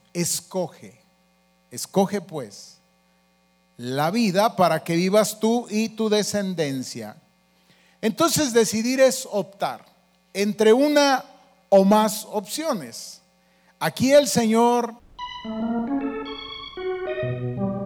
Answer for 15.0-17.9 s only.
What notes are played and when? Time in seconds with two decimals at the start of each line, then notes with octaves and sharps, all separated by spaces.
15.19 B5
15.44 A3
15.62 A#3
15.88 C#4
16.01 A4
16.26 C#6
16.77 F#4
17.07 D#5
17.23 B2
17.57 G3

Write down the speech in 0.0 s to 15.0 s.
escoge. Escoge pues la vida para que vivas tú y tu descendencia. Entonces decidir es optar entre una o más opciones. Aquí el Señor